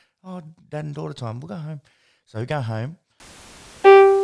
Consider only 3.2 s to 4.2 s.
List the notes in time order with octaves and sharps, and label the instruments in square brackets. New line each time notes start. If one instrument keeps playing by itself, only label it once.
[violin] G4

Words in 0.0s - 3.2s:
Oh, dad and daughter time. We'll go home. So we go home,